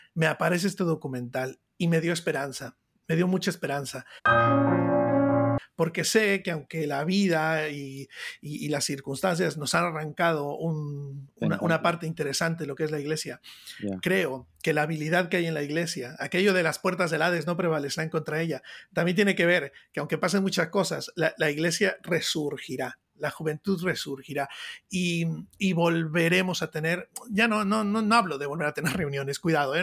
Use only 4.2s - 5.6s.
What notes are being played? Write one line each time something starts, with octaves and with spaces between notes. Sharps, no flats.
A#2 D#6 G6
C#4
F3
A#2
C#4
A#2